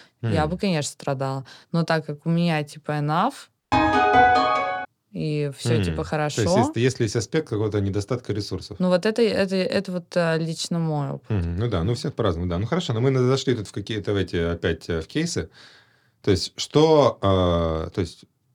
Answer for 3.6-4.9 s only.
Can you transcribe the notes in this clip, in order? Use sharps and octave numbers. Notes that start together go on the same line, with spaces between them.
D#4 G#5
G#4 D#5 F#5
B4 F#5
D#5 G#5 C#6
C#5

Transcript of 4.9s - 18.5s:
и все mm. типа хорошо. То есть, если есть аспект какого-то недостатка ресурсов. Ну, вот это, это, это вот а, лично мой опыт. Mm. Ну да, ну всех по-разному, да. Ну хорошо, но мы зашли тут в какие-то в эти опять э, в кейсы. То есть, что, э, то есть,